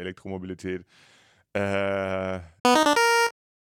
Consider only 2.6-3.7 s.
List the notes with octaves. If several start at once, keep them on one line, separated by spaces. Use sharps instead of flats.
B3
D#4
D4
A#4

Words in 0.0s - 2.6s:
Elektromobilität. Äh,